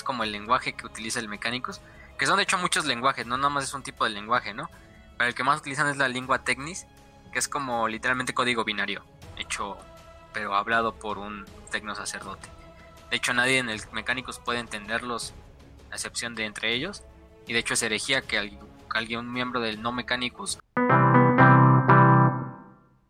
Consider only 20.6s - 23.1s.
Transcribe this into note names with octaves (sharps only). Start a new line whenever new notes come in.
B3
C3 E3 G3 C4
B3
C3 E3 G3 C4
C3 E3 G3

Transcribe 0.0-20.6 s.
como el lenguaje que utiliza el mecánicos, que son de hecho muchos lenguajes, no nada más es un tipo de lenguaje, ¿no? Pero el que más utilizan es la lengua technis, que es como literalmente código binario, hecho pero hablado por un tecno sacerdote. De hecho, nadie en el Mecánicos puede entenderlos, a excepción de entre ellos. Y de hecho, es herejía que alguien, un miembro del no Mechanicus